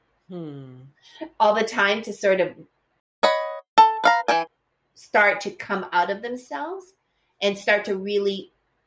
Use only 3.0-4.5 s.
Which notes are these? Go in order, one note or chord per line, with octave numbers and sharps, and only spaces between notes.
C#5 D#5 F#5 B5
A4
B4 F5 A#5
E3 E4 G5 G#5